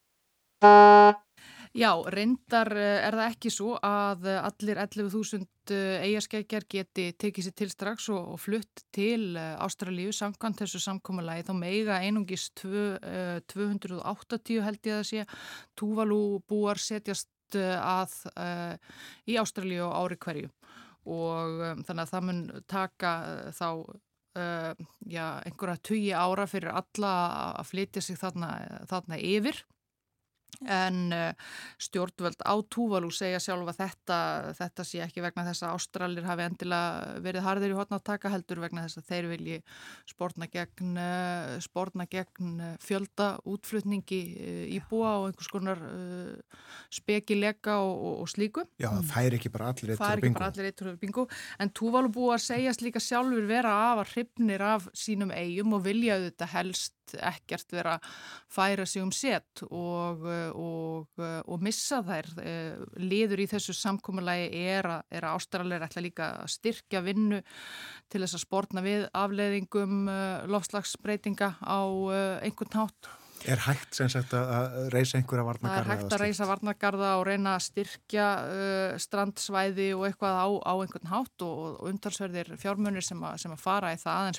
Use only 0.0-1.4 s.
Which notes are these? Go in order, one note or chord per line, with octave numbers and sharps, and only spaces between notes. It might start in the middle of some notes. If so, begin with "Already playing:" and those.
G#3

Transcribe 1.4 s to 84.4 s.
Já, reyndar er það ekki svo að allir 11.000 eigaskækjar geti tekið sér til strax og, og flutt til Ástralju samkvæmt þessu samkómalagi þá meiga einungis 280 held ég að sé Túvalú búar setjast að uh, í Ástralju á ári hverju. Og um, þannig að það mun taka uh, þá uh, já, einhverja tugi ára fyrir alla að flytja sig þarna, þarna yfir En uh, stjórnvöld á Túvalú segja sjálf að þetta, þetta sé ekki vegna þess að Ástralir hafi endilega verið harðir í hotnáttaka heldur vegna þess að þeir vilji spórna gegn, spórna gegn fjölda útflutningi í búa og einhvers konar spekilega og, og, og slíku. Já, það fær ekki bara allir eittur bingo. Eittur bingo. En Túvalú búa segjast líka sjálfur vera af að hrifnir af sínum eigum og vilja auðvitað helst ekkert vera að færa sig um set og, og, og missa þær. Liður í þessu samkómulagi er að, ástralir ætla líka að styrkja vinnu til þess að spórna við afleðingum lofslagsbreytinga á einhvern hátt. Er hægt sem sagt að reysa einhverja varnagarða? Það er hægt að reysa varnagarða og reyna að styrkja uh, strandsvæði og eitthvað á, á einhvern hátt og, og undarsverðir fjármunir sem, a, sem að fara í það en